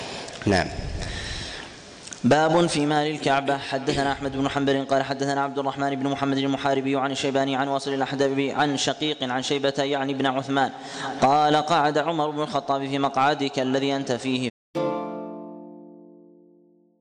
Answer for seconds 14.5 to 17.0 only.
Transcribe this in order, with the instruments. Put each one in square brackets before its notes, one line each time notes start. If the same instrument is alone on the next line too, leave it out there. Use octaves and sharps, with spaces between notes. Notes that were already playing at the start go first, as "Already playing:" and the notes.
[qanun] F3 A3 D4 F4